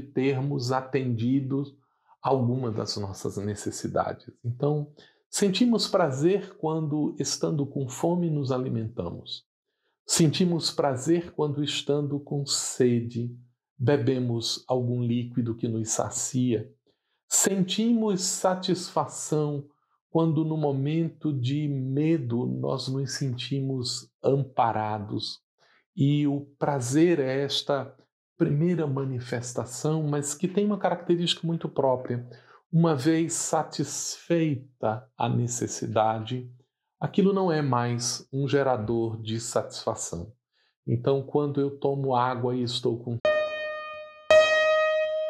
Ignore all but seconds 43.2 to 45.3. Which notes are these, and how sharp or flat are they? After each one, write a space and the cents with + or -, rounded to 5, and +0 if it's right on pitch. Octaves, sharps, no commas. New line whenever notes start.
D#5 -30
D#5 +5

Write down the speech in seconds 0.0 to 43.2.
termos atendido alguma das nossas necessidades. Então, sentimos prazer quando, estando com fome, nos alimentamos. Sentimos prazer quando, estando com sede, bebemos algum líquido que nos sacia. Sentimos satisfação quando, no momento de medo, nós nos sentimos amparados e o prazer é esta primeira manifestação, mas que tem uma característica muito própria. Uma vez satisfeita a necessidade, aquilo não é mais um gerador de satisfação. Então, quando eu tomo água e estou com